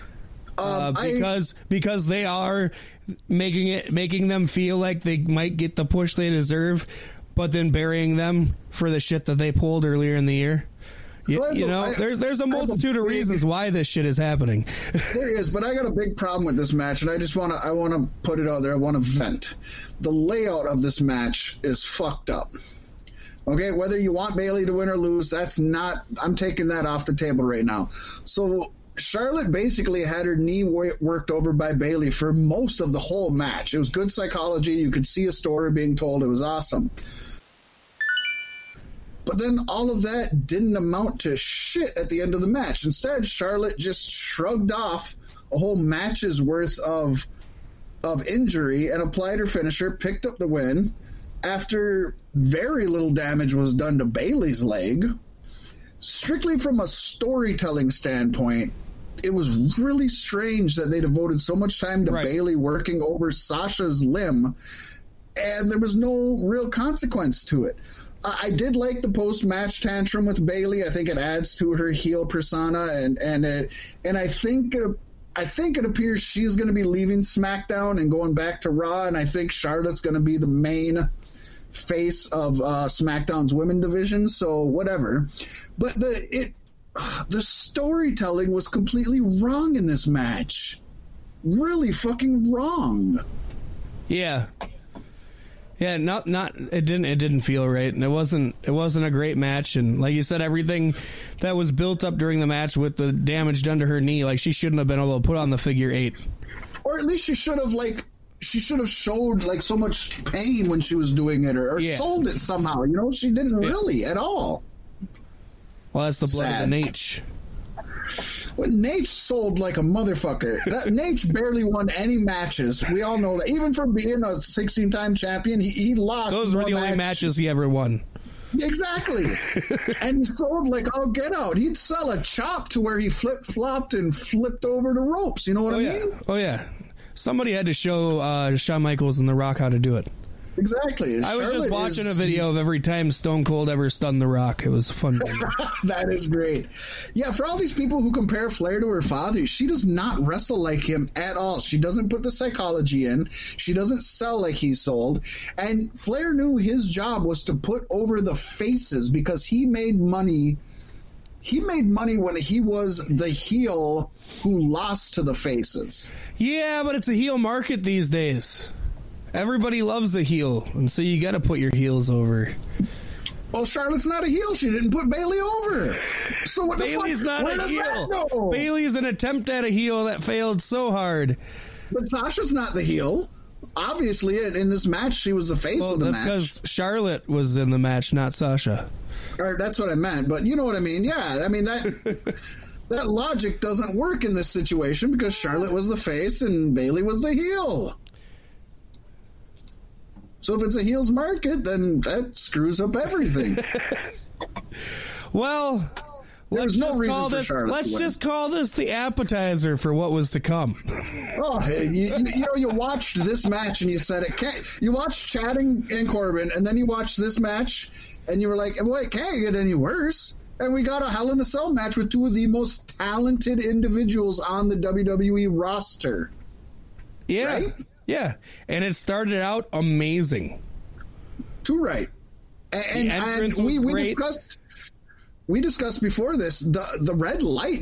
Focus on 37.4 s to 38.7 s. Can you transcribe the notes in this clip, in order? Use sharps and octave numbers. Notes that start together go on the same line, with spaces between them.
A6
F#6
F#7
D7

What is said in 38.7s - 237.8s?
But then all of that didn't amount to shit at the end of the match. Instead, Charlotte just shrugged off a whole match's worth of of injury and applied her finisher, picked up the win after very little damage was done to Bayley's leg. Strictly from a storytelling standpoint, it was really strange that they devoted so much time to Right. Bayley working over Sasha's limb and there was no real consequence to it. I I did like the post match tantrum with Bayley. I think it adds to her heel persona, and and it and I think uh, I think it appears she's going to be leaving SmackDown and going back to Raw, and I think Charlotte's going to be the main face of uh, SmackDown's women division. So whatever, but the it the storytelling was completely wrong in this match. Really fucking wrong. Yeah. Yeah, not not it didn't it didn't feel right, and it wasn't it wasn't a great match, and like you said, everything that was built up during the match with the damage done to her knee, like she shouldn't have been able to put on the figure eight. or at least she should have like she should have showed like so much pain when she was doing it or, or Yeah. sold it somehow you know? She didn't really at all. Well, that's the blood Sad. of the Naitch. but Naitch sold like a motherfucker. That Naitch barely won any matches. We all know that. Even for being a 16 time champion he, he lost Those were the only matches he ever won. exactly. And he sold like oh get out. He'd sell a chop to where he flip flopped and flipped over the ropes. You know what Oh I yeah, mean? Oh yeah. Somebody had to show uh, Shawn Michaels and The Rock how to do it. exactly I was just watching is- a video of every time Stone Cold ever stunned The Rock. It was fun. that is great. Yeah, for all these people who compare Flair to her father, she does not wrestle like him at all. She doesn't put the psychology in. She doesn't sell like he sold. And Flair knew his job was to put over the faces because he made money. He made money when he was the heel who lost to the faces. yeah, but it's a heel market these days. Everybody loves a heel, and so you got to put your heels over. Well, Charlotte's not a heel. She didn't put Bayley over. So what Bayley's the fuck? not Where a heel. Bayley's an attempt at a heel that failed so hard. But Sasha's not the heel. Obviously, in, in this match, she was the face Well, of the match. that's match. because Charlotte was in the match, not Sasha. Or that's what I meant. But you know what I mean? Yeah, I mean that that logic doesn't work in this situation because Charlotte was the face and Bayley was the heel. So if it's a heel's market, then that screws up everything. Well, let's There's no just reason call for this. Charlotte Let's just call this the appetizer for what was to come. oh, you, you, you know, you watched this match and you said it can't. You watched Chatting and Corbin, and then you watched this match, and you were like, "Well, it can't get any worse." And we got a Hell in a Cell match with two of the most talented individuals on the WWE roster. Yeah, Right? yeah, and it started out amazing. Too right. And, and, entrance and was we, we great. discussed we discussed before this the the red light.